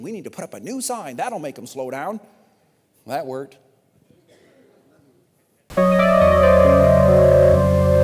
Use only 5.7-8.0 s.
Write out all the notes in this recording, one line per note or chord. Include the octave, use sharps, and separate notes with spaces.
F#3 C#5 D#5
D#5
D5 E5
E2 C#5 D#5
C5 D5
C#3
F#3
F2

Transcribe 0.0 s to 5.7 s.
We need to put up a new sign. That'll make them slow down. Well, that worked.